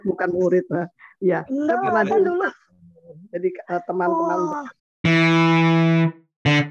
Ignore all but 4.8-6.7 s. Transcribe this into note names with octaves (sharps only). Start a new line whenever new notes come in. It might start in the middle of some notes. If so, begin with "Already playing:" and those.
E3
D3